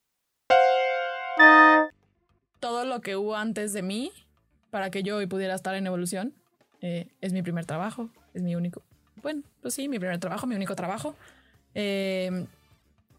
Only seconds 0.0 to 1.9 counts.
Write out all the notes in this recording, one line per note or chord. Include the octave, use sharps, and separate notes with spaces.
C5 F5 F#5
D#4 D#5 A6